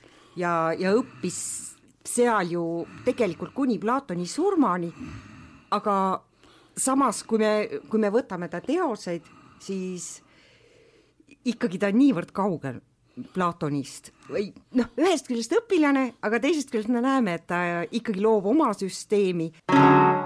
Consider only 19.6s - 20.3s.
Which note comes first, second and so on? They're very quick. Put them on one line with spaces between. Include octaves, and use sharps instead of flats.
F#3 C#4 D3 G#3 F#4